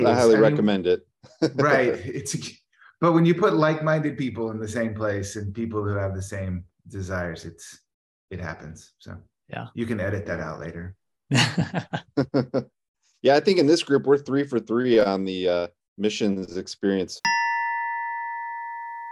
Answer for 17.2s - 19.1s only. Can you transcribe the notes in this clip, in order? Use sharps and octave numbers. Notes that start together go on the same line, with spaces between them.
A#5 A6 B6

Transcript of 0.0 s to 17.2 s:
I highly I recommend mean, it. right. It's but when you put like-minded people in the same place and people who have the same desires, it's it happens. So yeah, you can edit that out later. Yeah, I think in this group we're three for three on the uh, missions experience